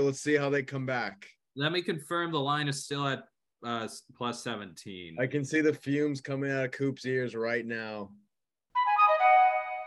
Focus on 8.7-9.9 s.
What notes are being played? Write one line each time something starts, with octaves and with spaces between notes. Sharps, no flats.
B5
G#5
D#6
D#5
F#5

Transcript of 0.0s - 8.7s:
Let's see how they come back. Let me confirm the line is still at uh, plus 17. I can see the fumes coming out of Coop's ears right now.